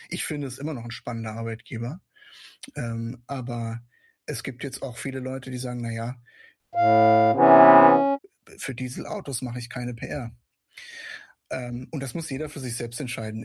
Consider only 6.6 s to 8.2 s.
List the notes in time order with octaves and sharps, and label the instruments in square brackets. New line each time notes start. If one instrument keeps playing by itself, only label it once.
[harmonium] A2 F5
[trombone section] C3 E3 B3 [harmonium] C#4